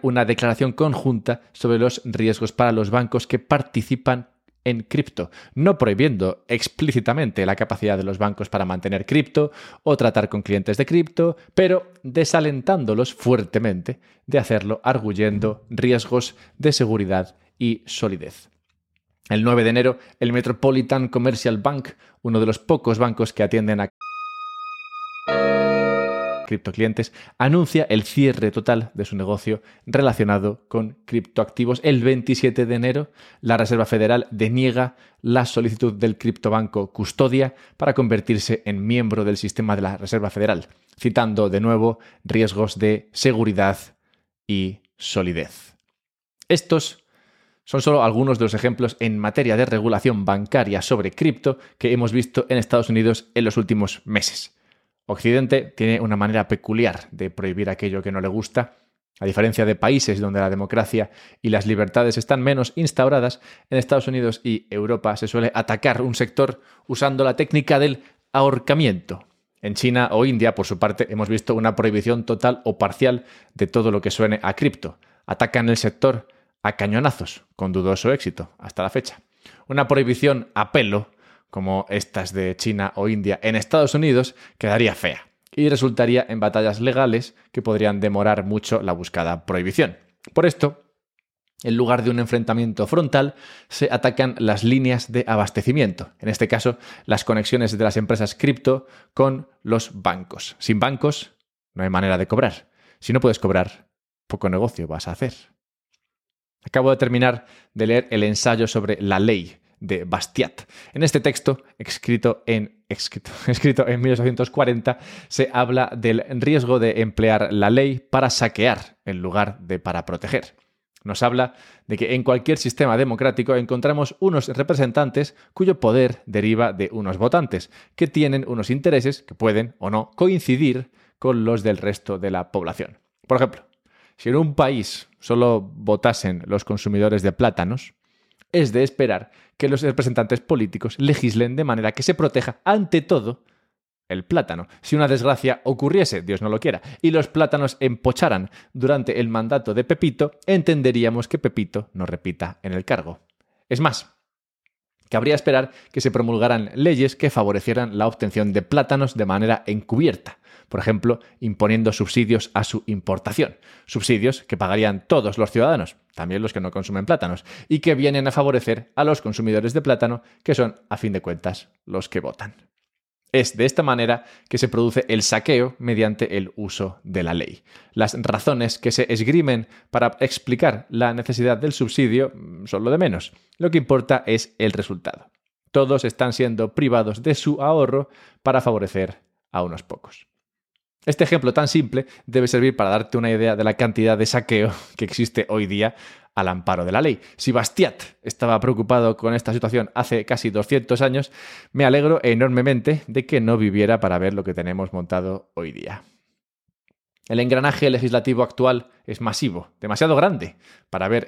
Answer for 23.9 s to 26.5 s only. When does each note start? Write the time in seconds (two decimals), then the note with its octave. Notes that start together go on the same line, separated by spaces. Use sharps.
24.01 D#6
25.28 C#2 A#4 C#5 E5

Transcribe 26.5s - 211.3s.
criptoclientes, anuncia el cierre total de su negocio relacionado con criptoactivos. El 27 de enero, la Reserva Federal deniega la solicitud del criptobanco Custodia para convertirse en miembro del sistema de la Reserva Federal, citando de nuevo riesgos de seguridad y solidez. Estos son solo algunos de los ejemplos en materia de regulación bancaria sobre cripto que hemos visto en Estados Unidos en los últimos meses. Occidente tiene una manera peculiar de prohibir aquello que no le gusta. A diferencia de países donde la democracia y las libertades están menos instauradas, en Estados Unidos y Europa se suele atacar un sector usando la técnica del ahorcamiento. En China o India, por su parte, hemos visto una prohibición total o parcial de todo lo que suene a cripto. Atacan el sector a cañonazos, con dudoso éxito hasta la fecha. Una prohibición a pelo, como estas de China o India en Estados Unidos, quedaría fea y resultaría en batallas legales que podrían demorar mucho la buscada prohibición. Por esto, en lugar de un enfrentamiento frontal, se atacan las líneas de abastecimiento, en este caso las conexiones de las empresas cripto con los bancos. Sin bancos no hay manera de cobrar. Si no puedes cobrar, poco negocio vas a hacer. Acabo de terminar de leer el ensayo sobre la ley de Bastiat. En este texto, escrito en, escrito, en 1840, se habla del riesgo de emplear la ley para saquear en lugar de para proteger. Nos habla de que en cualquier sistema democrático encontramos unos representantes cuyo poder deriva de unos votantes, que tienen unos intereses que pueden o no coincidir con los del resto de la población. Por ejemplo, si en un país solo votasen los consumidores de plátanos, es de esperar que los representantes políticos legislen de manera que se proteja ante todo el plátano. Si una desgracia ocurriese, Dios no lo quiera, y los plátanos empocharan durante el mandato de Pepito, entenderíamos que Pepito no repita en el cargo. Es más, cabría esperar que se promulgaran leyes que favorecieran la obtención de plátanos de manera encubierta, por ejemplo, imponiendo subsidios a su importación, subsidios que pagarían todos los ciudadanos, también los que no consumen plátanos, y que vienen a favorecer a los consumidores de plátano, que son, a fin de cuentas, los que votan. Es de esta manera que se produce el saqueo mediante el uso de la ley. Las razones que se esgrimen para explicar la necesidad del subsidio son lo de menos. Lo que importa es el resultado. Todos están siendo privados de su ahorro para favorecer a unos pocos. Este ejemplo tan simple debe servir para darte una idea de la cantidad de saqueo que existe hoy día al amparo de la ley. Si Bastiat estaba preocupado con esta situación hace casi 200 años, me alegro enormemente de que no viviera para ver lo que tenemos montado hoy día. El engranaje legislativo actual es masivo, demasiado grande para ver